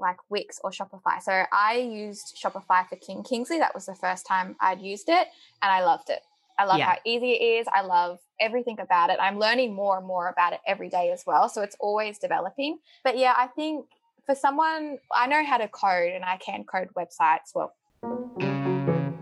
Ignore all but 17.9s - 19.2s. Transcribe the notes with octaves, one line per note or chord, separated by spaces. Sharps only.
A#3
B3
F#3
C#3 G3
F#3
E3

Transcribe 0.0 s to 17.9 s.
like Wix or Shopify. So I used Shopify for King Kingsley. That was the first time I'd used it, and I loved it. I love Yeah. how easy it is. I love everything about it. I'm learning more and more about it every day as well. So it's always developing. But yeah, I think for someone, I know how to code and I can code websites. Well,